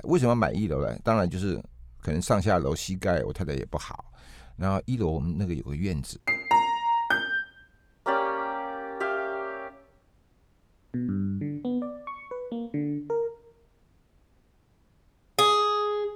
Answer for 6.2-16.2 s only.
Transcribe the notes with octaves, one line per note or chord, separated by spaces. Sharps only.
C7
A#5
G6
A#3 C#4 G4 D5
G4 E5 F5
B2
G2
D3
B3
D5
C#6
B4
A#3
D3
A#4
G#4